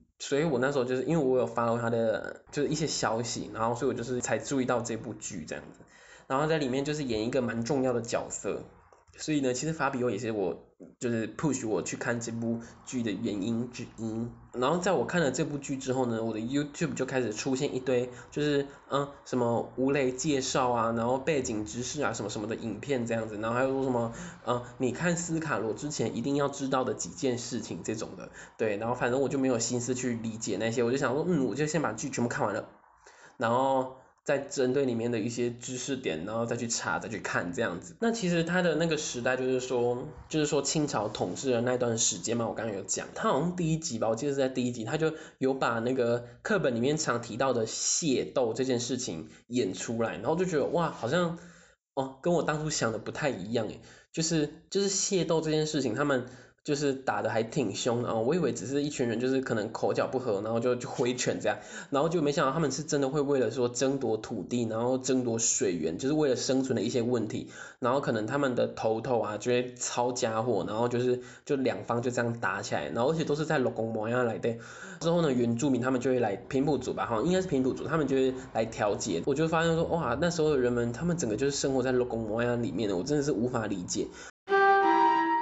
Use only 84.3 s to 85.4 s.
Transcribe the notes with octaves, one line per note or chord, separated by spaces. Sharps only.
G4
E4 A#5